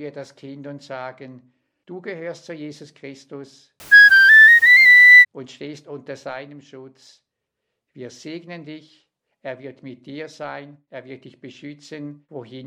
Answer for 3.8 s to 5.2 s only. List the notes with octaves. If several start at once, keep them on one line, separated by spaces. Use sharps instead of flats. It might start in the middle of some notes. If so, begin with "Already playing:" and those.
G#6
G6
A6
A#6
A#6
B6
C7
B6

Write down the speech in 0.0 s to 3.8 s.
wir das Kind und sagen, du gehörst zu Jesus Christus